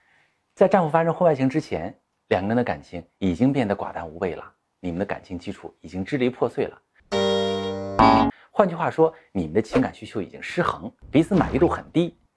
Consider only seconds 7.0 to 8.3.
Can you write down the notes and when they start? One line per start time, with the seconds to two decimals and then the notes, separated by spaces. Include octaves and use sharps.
7.12 G2 A#4
7.99 G1 A2 G#3 A#3 C#4